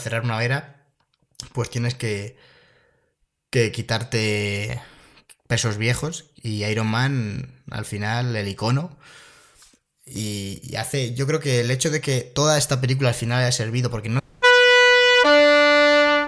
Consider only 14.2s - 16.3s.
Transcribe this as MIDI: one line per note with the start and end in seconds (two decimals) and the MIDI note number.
14.43 15.19 71
15.23 16.23 62